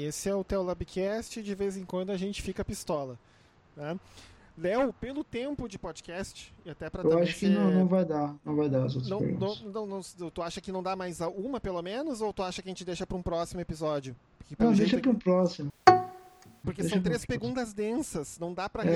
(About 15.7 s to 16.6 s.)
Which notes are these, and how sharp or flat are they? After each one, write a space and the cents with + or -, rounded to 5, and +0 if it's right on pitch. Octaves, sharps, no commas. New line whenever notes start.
F#4 -10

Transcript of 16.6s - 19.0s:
Porque são três perguntas densas, não dá para é.